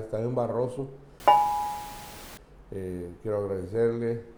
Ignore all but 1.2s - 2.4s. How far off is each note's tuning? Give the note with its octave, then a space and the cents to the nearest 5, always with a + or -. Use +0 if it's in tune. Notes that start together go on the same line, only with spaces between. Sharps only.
G#5 +0 B5 -10